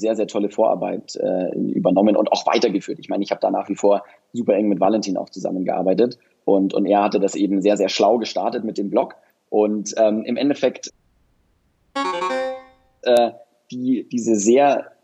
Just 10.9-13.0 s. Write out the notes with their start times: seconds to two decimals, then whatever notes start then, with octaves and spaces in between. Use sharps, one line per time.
11.96 C#4
12.04 F#3
12.13 F3
12.21 F#3
12.29 C4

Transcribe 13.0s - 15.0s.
äh, die, diese sehr